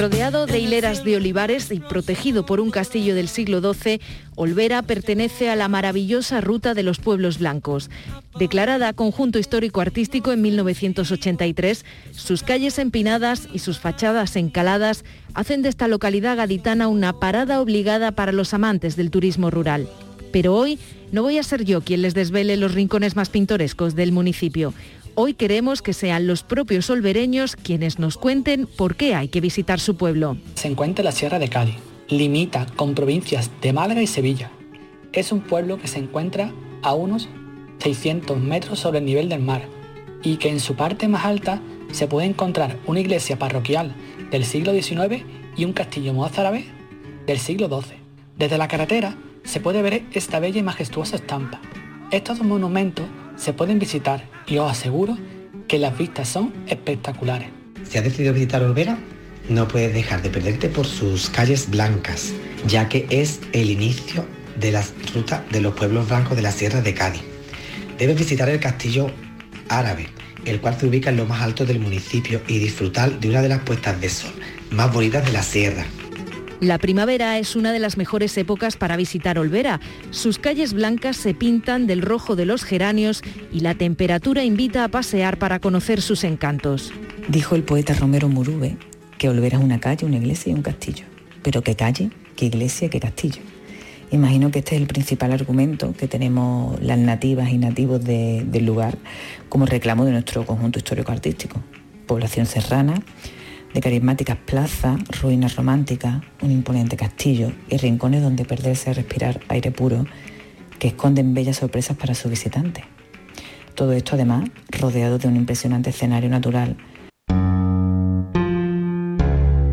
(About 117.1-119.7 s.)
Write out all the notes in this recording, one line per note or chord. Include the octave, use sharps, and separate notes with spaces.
F#2
F3
C#2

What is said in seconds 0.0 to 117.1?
Rodeado de hileras de olivares y protegido por un castillo del siglo XII, Olvera pertenece a la maravillosa Ruta de los Pueblos Blancos. Declarada Conjunto Histórico Artístico en 1983, sus calles empinadas y sus fachadas encaladas hacen de esta localidad gaditana una parada obligada para los amantes del turismo rural. Pero hoy no voy a ser yo quien les desvele los rincones más pintorescos del municipio. Hoy queremos que sean los propios olvereños quienes nos cuenten por qué hay que visitar su pueblo. Se encuentra en la Sierra de Cádiz. Limita con provincias de Málaga y Sevilla. Es un pueblo que se encuentra a unos 600 metros sobre el nivel del mar y que en su parte más alta se puede encontrar una iglesia parroquial del siglo XIX y un castillo mozárabe del siglo XII. Desde la carretera se puede ver esta bella y majestuosa estampa. Estos dos monumentos se pueden visitar y os aseguro que las vistas son espectaculares. Si has decidido visitar Olvera, no puedes dejar de perderte por sus calles blancas, ya que es el inicio de la ruta de los pueblos blancos de la Sierra de Cádiz. Debes visitar el castillo árabe, el cual se ubica en lo más alto del municipio y disfrutar de una de las puestas de sol más bonitas de la sierra. La primavera es una de las mejores épocas para visitar Olvera. Sus calles blancas se pintan del rojo de los geranios y la temperatura invita a pasear para conocer sus encantos. Dijo el poeta Romero Murube que Olvera una calle, una iglesia y un castillo. Pero qué calle, qué iglesia, qué castillo. Imagino que este es el principal argumento que tenemos las nativas y nativos del lugar como reclamo de nuestro conjunto histórico-artístico. Población serrana, de carismáticas plazas, ruinas románticas, un imponente castillo y rincones donde perderse a respirar aire puro que esconden bellas sorpresas para sus visitantes. Todo esto además rodeado de un impresionante escenario natural